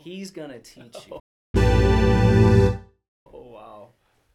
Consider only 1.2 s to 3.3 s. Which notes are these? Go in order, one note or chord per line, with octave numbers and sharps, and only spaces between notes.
A#1 F#2 A2 G4 B4 A5